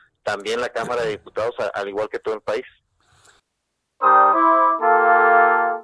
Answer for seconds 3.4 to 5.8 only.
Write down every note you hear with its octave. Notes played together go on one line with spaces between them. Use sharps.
G3 D4 A#4 C5 G5 D#6
E4 C5 D6
A#3 F4 G4 A4